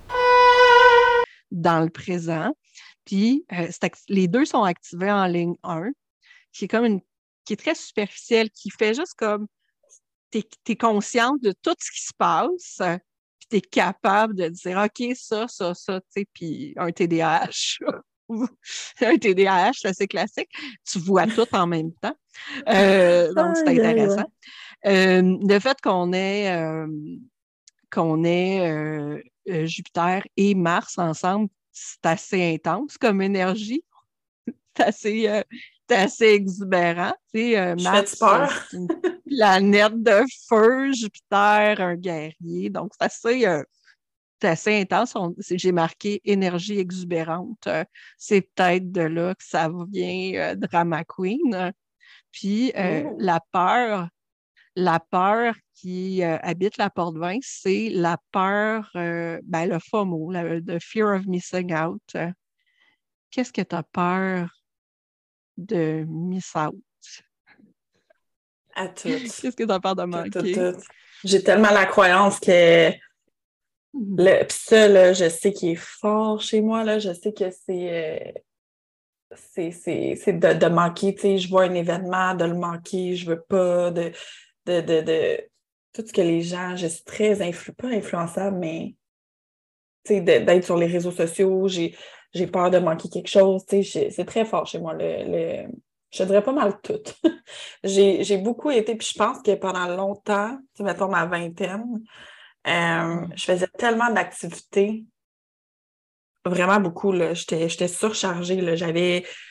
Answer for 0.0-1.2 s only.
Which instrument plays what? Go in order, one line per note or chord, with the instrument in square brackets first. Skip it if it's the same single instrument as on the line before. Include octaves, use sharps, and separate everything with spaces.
[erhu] B4